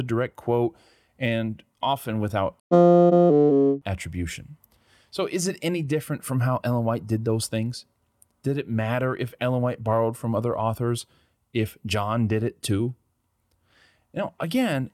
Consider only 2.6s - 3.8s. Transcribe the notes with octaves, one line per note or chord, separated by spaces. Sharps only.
F3
F3
D3
C#3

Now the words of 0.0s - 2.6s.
direct quote, and often without